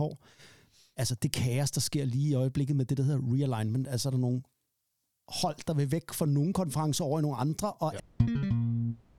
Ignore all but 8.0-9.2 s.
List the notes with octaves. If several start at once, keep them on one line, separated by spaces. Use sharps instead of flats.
A#2
A#3
C#3
G3
A#2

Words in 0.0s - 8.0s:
år, altså det kaos, der sker lige i øjeblikket med det, der hedder realignment. Altså er der nogle hold, der vil væk fra nogle konferencer over i nogle andre, og Ja.